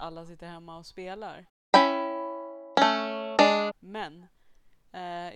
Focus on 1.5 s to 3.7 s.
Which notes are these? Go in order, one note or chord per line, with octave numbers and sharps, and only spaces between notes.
C#4 E4 G5 B5
A3 C#4
G#3 D4